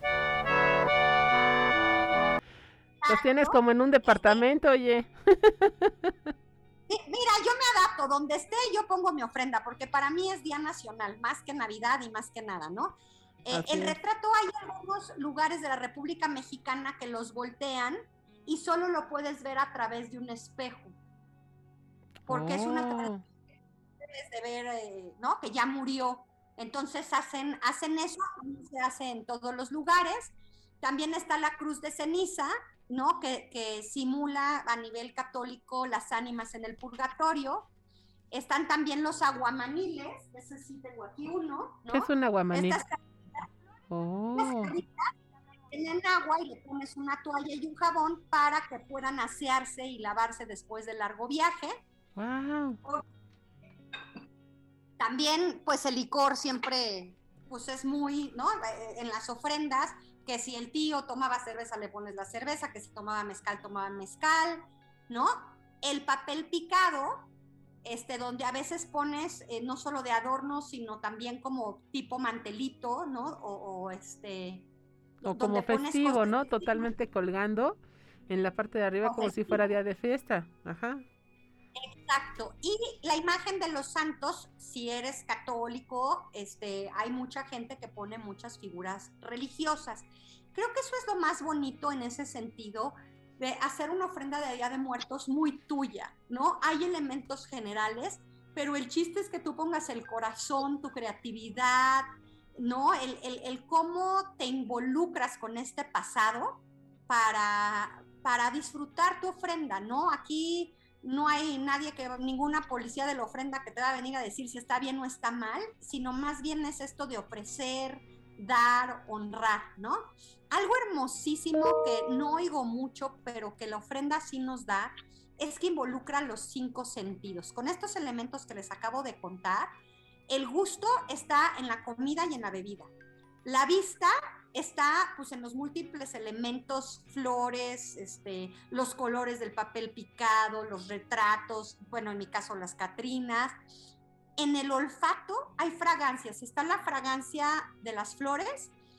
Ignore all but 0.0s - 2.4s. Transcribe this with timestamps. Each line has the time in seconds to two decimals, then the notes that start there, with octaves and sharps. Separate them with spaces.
0.03 D2 D5 F#5
0.45 D3 F#3 B3 C#5 E5
0.86 D2 D5 F#5
1.28 D3 F#3 B3
1.70 A2
2.12 E3 G#3 B3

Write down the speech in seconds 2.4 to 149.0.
Los tienes como en un departamento, oye. Mira, yo me adapto, donde esté yo pongo mi ofrenda, porque para mí es Día Nacional, más que Navidad y más que nada, ¿no? Eh, el retrato hay algunos lugares de la República Mexicana que los voltean y solo lo puedes ver a través de un espejo. Porque es una oh. de ver, eh, ¿no? Que ya murió. Entonces hacen, hacen eso, se hace en todos los lugares. También está la cruz de ceniza, ¿no? Que, que simula a nivel católico las ánimas en el purgatorio. Están también los aguamaniles, ese sí tengo aquí uno. ¿no? ¿Qué es un aguamanil? oh en agua y le pones una toalla y un jabón para que puedan asearse y lavarse después del largo viaje. Wow. También, pues el licor siempre, pues es muy, ¿no? En las ofrendas, que si el tío tomaba cerveza, le pones la cerveza, que si tomaba mezcal, tomaba mezcal, ¿no? El papel picado, este, donde a veces pones eh, no solo de adorno, sino también como tipo mantelito, ¿no? O, o este, o como festivo, ¿no? Totalmente colgando en la parte de arriba como si fuera día de fiesta. Ajá. Exacto. Y la imagen de los santos, si eres católico, este, hay mucha gente que pone muchas figuras religiosas. Creo que eso es lo más bonito en ese sentido de hacer una ofrenda de Día de Muertos muy tuya, ¿no? Hay elementos generales, pero el chiste es que tú pongas el corazón, tu creatividad, ¿no? El, cómo te involucras con este pasado para, para disfrutar tu ofrenda, ¿no? Aquí no hay nadie que, ninguna policía de la ofrenda que te va a venir a decir si está bien o está mal, sino más bien es esto de ofrecer, dar, honrar, ¿no? Algo hermosísimo que no oigo mucho, pero que la ofrenda sí nos da, es que involucra los cinco sentidos. Con estos elementos que les acabo de contar, el gusto está en la comida y en la bebida. La vista está pues en los múltiples elementos, flores, este, los colores del papel picado, los retratos, bueno, en mi caso las catrinas. En el olfato hay fragancias, está la fragancia de las flores,